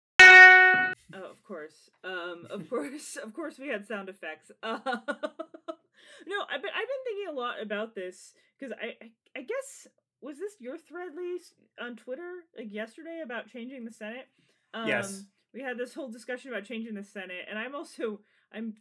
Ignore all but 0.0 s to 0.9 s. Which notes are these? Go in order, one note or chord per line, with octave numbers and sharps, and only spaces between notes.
F#4